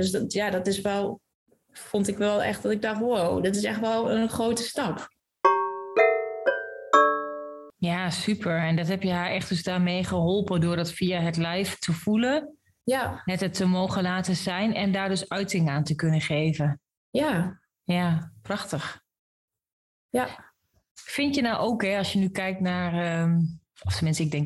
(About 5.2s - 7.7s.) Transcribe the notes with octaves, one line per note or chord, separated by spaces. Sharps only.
G4 C#5 A#5 C#6
A4 A#4 E5 F#5
C5 C#5
D4 A4 D5 C#6 E6